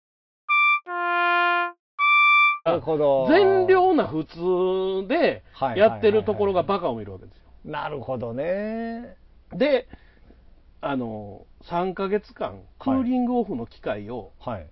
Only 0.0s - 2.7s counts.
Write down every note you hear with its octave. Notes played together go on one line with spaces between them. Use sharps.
D6
F4
D6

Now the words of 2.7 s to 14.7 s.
なるほど善良な普通ではいやってるところがバカを見るわけですよ。なるほどね。で、あの、3ヶ月間、クーリングオフの機会を、はい。